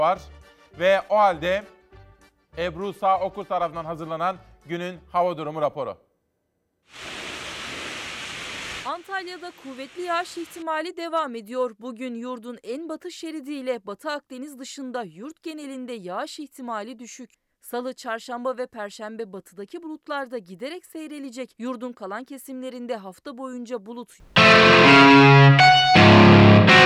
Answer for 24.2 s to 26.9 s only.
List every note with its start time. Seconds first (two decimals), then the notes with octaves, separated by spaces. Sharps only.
24.37 F3 A3
24.84 C#3
25.60 F#5
25.95 G#2 F3
26.69 C4 F#4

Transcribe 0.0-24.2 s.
var. Ve o halde Ebru Sağ Okur tarafından hazırlanan günün hava durumu raporu. Antalya'da kuvvetli yağış ihtimali devam ediyor. Bugün yurdun en batı şeridiyle Batı Akdeniz dışında yurt genelinde yağış ihtimali düşük. Salı, çarşamba ve perşembe batıdaki bulutlarda giderek seyrelecek. Yurdun kalan kesimlerinde hafta boyunca bulut